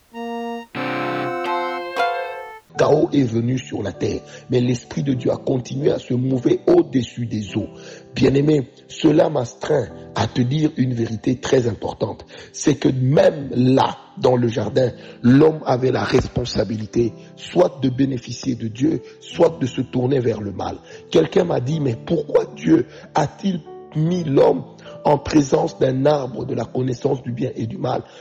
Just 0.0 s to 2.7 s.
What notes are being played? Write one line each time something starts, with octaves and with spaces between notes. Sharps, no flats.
A#3 A#5
C3 C4 D4 F4 F#5 E6
F3 C5
F#4 A4 B4 F5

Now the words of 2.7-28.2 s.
chaos est venu sur la terre. Mais l'Esprit de Dieu a continué à se mouver au-dessus des eaux. Bien-aimé, cela m'astreint à te dire une vérité très importante. C'est que même là, dans le jardin, l'homme avait la responsabilité soit de bénéficier de Dieu, soit de se tourner vers le mal. Quelqu'un m'a dit, mais pourquoi Dieu a-t-il mis l'homme en présence d'un arbre de la connaissance du bien et du mal?